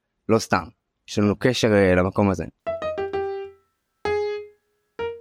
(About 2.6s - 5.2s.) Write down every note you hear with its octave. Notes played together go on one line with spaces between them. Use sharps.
E5
D#5
G4
G4
G#4
A#4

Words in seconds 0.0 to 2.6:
לא סתם. יש לנו קשר אה, למקום הזה,